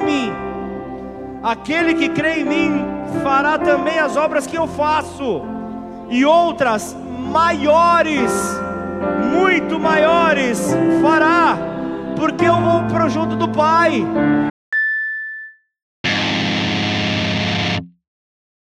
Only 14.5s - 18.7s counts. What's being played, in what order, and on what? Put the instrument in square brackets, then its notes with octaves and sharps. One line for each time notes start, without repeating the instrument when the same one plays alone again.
[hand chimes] A6
[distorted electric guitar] F2 G#2